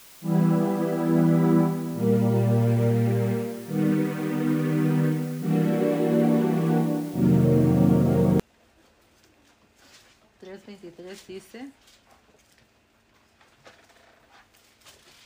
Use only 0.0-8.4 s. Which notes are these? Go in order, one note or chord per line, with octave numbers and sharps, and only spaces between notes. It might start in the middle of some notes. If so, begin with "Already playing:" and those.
E3 G3 B3 E4
A#2 G3 A#3
D#3 G3 B3
E3 G3 A#3 D4 F#4
F2 C3 D#3 F#3 A#3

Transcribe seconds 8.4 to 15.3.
3.23 dice,